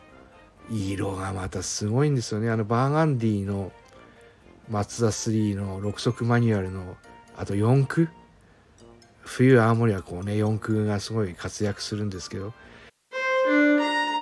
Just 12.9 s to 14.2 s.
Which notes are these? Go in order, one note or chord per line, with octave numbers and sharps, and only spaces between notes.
C5
D4
A#5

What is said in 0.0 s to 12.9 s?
色がまたすごいんですよね。あのバーガンディの マツダ3の6速マニュアルの あと4駆。冬青森はこうね4駆がすごい活躍するんですけど。